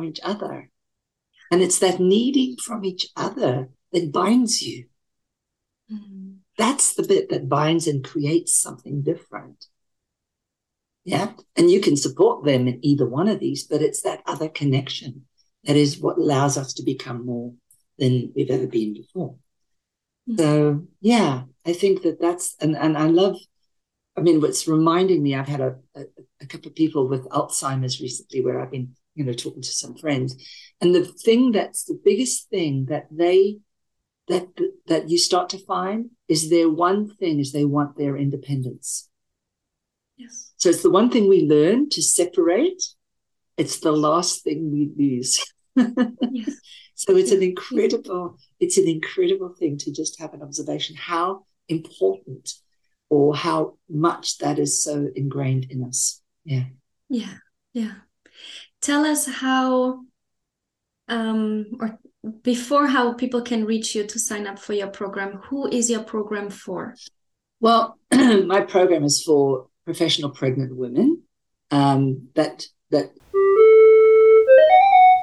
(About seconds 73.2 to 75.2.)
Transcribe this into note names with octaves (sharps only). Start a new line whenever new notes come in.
G4
A4
C5
D#5
F#5
G5
F#5